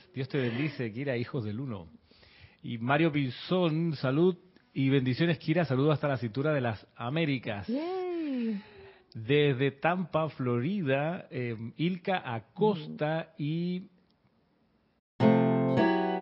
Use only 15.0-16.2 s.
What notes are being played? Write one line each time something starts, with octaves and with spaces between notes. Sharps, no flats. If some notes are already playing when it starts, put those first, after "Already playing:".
C3 F3 A3
F#3 B3 E4 G4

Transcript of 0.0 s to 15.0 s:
Dios te bendice, Kira, hijos del uno. Y Mario Pinzón, salud y bendiciones, Kira. Saludos hasta la cintura de las Américas. Desde Tampa, Florida, eh, Ilka Acosta y